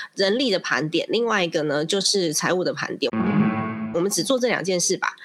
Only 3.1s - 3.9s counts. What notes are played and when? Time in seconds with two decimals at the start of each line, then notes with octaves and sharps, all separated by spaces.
3.13 A2
3.20 F#2
3.26 G#3
3.33 D#3
3.39 A2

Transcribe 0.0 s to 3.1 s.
人力的盘点，另外一个呢就是财务的盘点。